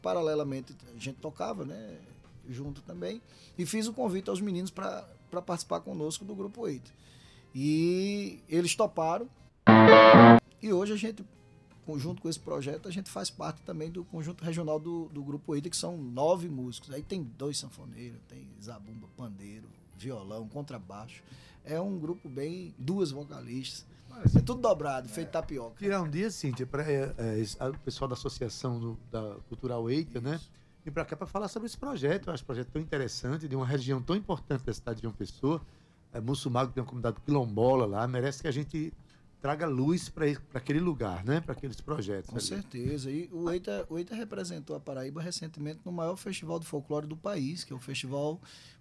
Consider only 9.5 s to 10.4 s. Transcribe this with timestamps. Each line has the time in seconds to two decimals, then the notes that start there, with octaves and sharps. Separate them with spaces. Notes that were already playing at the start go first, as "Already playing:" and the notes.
9.68 A2
9.88 A4 C#5
10.14 E2 A#2